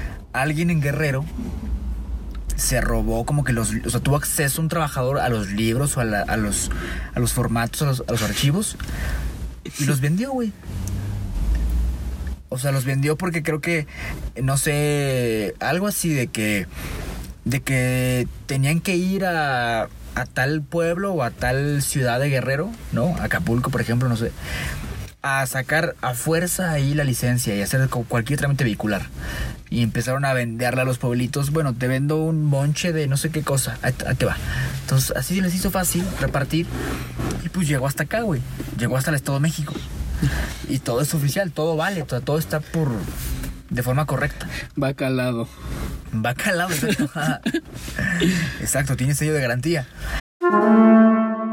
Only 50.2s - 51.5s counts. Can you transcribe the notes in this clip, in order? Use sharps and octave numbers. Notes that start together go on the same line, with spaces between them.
F4
G#3
A3